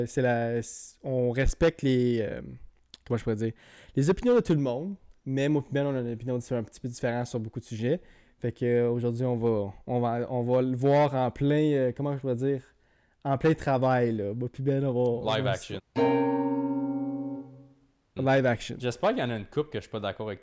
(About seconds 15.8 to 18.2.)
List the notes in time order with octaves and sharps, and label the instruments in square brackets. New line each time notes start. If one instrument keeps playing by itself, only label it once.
[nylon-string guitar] C3 C#4 A#4 E5 G5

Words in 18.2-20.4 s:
Live action. J'espère qu'il y en a une coupe que je suis pas d'accord avec